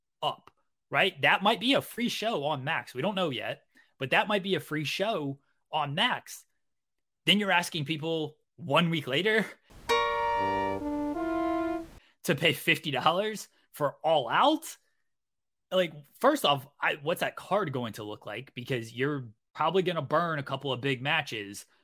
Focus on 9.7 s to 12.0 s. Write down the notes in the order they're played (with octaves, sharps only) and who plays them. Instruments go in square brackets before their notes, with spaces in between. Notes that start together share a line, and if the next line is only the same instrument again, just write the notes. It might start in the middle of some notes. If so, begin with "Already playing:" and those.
[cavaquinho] A#4 C#6 [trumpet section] D5 A#5
[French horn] G2
D4
[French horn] E4 [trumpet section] F4